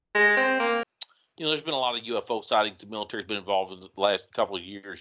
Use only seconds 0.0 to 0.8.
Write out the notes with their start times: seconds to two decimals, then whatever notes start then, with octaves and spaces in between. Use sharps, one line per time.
0.15 G#3
0.37 C4
0.59 A#3